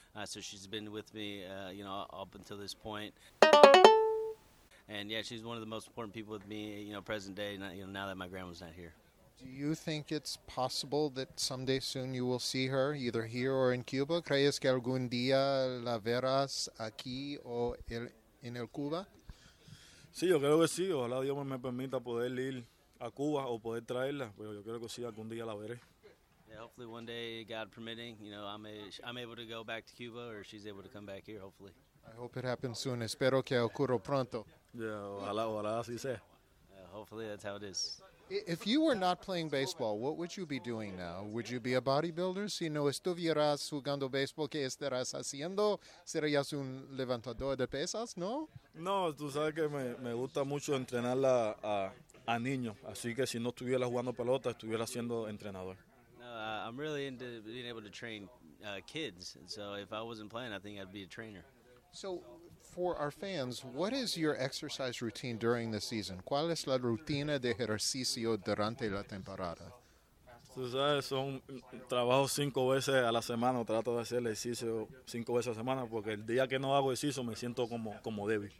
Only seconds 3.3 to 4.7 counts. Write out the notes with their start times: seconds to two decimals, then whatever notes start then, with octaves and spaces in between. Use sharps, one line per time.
3.42 D#4
3.53 D4
3.63 C#4
3.74 F#4
3.84 A4